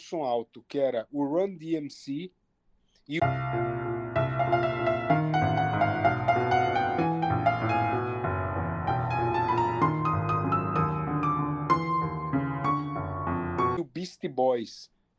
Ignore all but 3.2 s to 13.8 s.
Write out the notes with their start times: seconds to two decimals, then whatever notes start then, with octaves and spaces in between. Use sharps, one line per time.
3.21 C2 F5
3.53 A#2
3.85 A#2
4.16 C2 E5
4.39 F5
4.47 A#2
4.52 F5
4.63 E5
4.79 A#2
4.86 E5
5.10 D#3 F5
5.34 F#5
5.41 A1
5.57 F#5
5.73 G#2
5.81 F5
6.04 B1 F5
6.28 F5
6.36 B2
6.51 F#5
6.67 B2
6.75 G5
6.98 E3 G#5
7.22 G5
7.30 A#1
7.46 F5
7.61 A2
7.69 G#5
7.93 B2
8.24 F#1
8.56 E2
8.87 B1 G5
9.10 G#5
9.18 A#2
9.34 A5
9.48 A#2 B5
9.58 A#5
9.81 D#3 C6
10.05 D#6
10.13 G#1
10.29 D#6
10.44 F#2
10.52 E6
10.76 D#2 D#6
11.07 D3
11.23 D6
11.39 D3
11.70 E3 C6
12.01 D#2
12.33 C#3
12.64 D3 C#6
12.96 F#1
13.27 F2
13.58 B2 C#6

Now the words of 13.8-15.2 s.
o Beastie Boys,